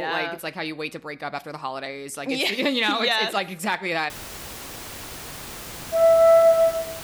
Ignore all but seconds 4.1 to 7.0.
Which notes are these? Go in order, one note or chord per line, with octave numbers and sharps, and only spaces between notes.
E5